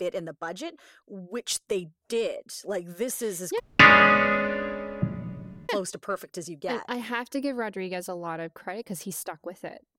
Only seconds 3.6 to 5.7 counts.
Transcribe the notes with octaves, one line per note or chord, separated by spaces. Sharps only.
G#3 B3 C#4 D4 G#4 C#5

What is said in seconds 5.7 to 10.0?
close to perfect as you And get. I have to give Rodriguez a lot of credit because he stuck with it.